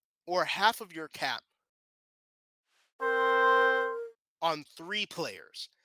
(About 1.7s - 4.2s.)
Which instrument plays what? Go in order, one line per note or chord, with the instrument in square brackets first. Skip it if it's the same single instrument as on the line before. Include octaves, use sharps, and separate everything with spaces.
[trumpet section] C4 C5 [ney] A#4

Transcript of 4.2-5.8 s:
on three players.